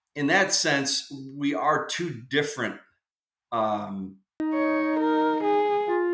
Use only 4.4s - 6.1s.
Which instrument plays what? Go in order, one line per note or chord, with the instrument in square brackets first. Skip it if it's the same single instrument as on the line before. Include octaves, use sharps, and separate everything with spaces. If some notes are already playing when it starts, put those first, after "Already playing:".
Already playing: [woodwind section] D#4
[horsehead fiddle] C#5
A#4
G#4
[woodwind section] F4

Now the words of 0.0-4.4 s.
in that sense, we are two different um,